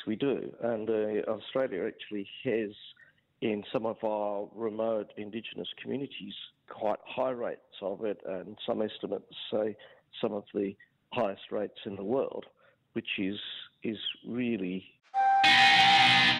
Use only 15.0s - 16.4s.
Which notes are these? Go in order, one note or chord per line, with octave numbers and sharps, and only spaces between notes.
G5
B3 D#4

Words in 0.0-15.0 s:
we do. And uh, Australia actually has, in some of our remote Indigenous communities, quite high rates of it, and some estimates say some of the highest rates in the world, which is is really